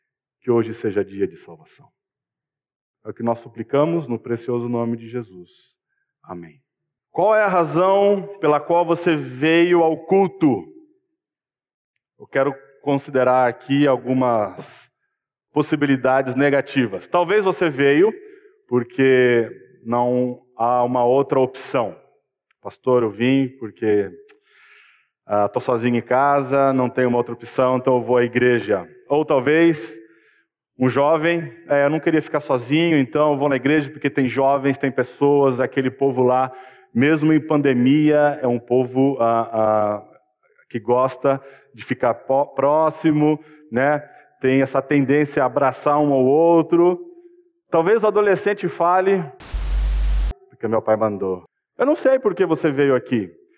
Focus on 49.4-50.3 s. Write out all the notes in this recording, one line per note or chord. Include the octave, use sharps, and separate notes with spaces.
G1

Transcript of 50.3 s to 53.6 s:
porque meu pai mandou. Eu não sei por que você veio aqui,